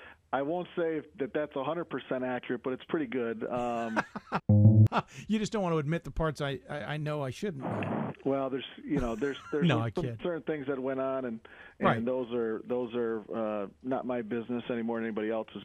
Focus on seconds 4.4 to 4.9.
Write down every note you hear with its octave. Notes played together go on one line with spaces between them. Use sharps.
G#2
A2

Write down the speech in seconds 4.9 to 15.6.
you just don't want to admit the parts I, I, I know I shouldn't know. Well, there's you know there's there's no, certain things that went on, and and right. those are those are uh, not my business anymore, than anybody else's.